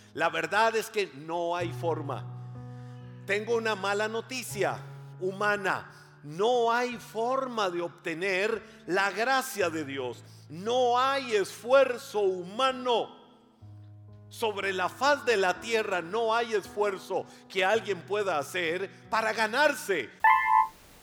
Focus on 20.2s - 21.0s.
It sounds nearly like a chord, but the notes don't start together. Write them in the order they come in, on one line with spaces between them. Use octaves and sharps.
A5 B5 C6